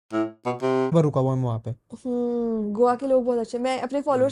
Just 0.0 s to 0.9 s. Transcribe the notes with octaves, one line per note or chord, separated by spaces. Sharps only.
A2
B2
C3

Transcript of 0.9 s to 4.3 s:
भर रुका हुआ मैं वहाँ पे। हम्म गोवा के लोग बहुत अच्छे। मैं अपने फॉलोअर